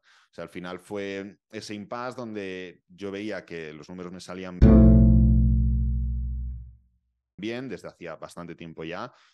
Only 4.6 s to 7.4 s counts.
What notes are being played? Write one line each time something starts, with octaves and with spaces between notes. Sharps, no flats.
B1 A2 F3